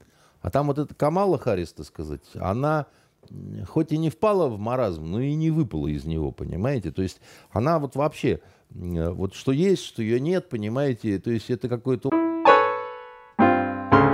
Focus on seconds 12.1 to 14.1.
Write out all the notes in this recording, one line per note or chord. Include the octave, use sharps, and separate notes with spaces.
E4
A4 B4 C#5 G#5 A5
G2 C4 F4
D2 C#3 A3 C6 F6